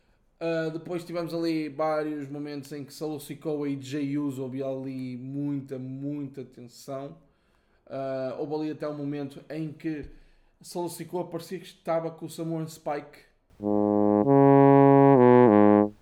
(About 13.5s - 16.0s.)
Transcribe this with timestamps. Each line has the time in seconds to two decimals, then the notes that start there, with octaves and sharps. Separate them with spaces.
13.62 G#2
14.24 C#3
15.17 B2
15.48 G#2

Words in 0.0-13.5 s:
Uh, depois tivemos ali vários momentos em que Solo Sikoa e Jay Uso havia ali muita, muita tensão. Uh, houve ali até um momento em que Solo Sikoa parecia que estava com o Samoan Spike